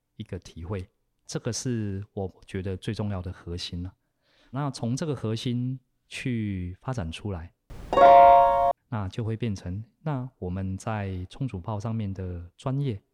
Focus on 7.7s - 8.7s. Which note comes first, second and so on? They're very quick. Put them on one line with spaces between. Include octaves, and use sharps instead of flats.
A#5 C#5 F5 C6